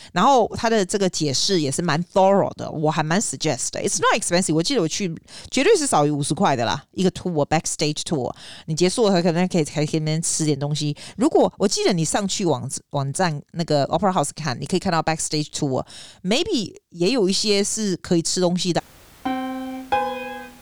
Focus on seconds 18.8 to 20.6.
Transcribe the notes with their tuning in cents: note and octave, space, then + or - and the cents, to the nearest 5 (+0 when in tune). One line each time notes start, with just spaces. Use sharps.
C4 +0 G5 -35
B3 +0 C5 -30 G#5 -20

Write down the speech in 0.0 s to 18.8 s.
然后他的这个解释也是蛮 thorough 的，我还蛮 suggest 的，it's not expensive，我记得我去 绝对是少于五十块的啦，一个 tour Backstage Tour，你结束了可能可以还可以那边吃点东西，如果我记得你上去网网站那个 Opera House 看，你可以看到 Back。Stage two，maybe 也有一些是可以吃东西的。